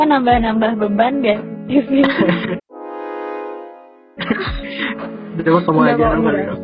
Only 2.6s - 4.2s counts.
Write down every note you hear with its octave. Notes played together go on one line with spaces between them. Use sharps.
C4 D#4 F4 G#4 B4